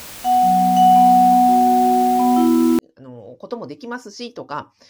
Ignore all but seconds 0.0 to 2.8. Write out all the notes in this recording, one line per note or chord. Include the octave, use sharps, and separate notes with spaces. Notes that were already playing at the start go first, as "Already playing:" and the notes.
B3 F#5
F#3
B3
F#3 F#5
B3
B3
B3
F#4
F#4
F#4
F#4
B3
E4
E4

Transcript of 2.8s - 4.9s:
あの、こともできますし、とか、